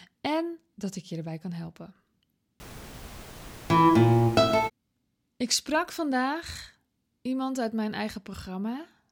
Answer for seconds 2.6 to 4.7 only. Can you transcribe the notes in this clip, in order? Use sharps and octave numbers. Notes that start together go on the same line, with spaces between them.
E3
A#2
E5
A4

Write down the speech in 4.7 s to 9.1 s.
Ik sprak vandaag iemand uit mijn eigen programma